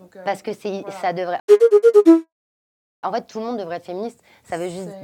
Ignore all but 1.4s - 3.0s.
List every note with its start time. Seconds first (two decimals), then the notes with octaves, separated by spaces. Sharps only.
1.49 G#4
1.61 A#4
1.71 G#4
1.83 A#4
1.94 G#4
2.06 E4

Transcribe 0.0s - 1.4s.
Donc, euh, Parce que c'est voilà. ça devrait.